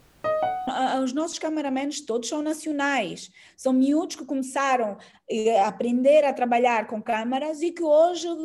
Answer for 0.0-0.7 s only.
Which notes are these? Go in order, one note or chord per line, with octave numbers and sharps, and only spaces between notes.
D#5
F#5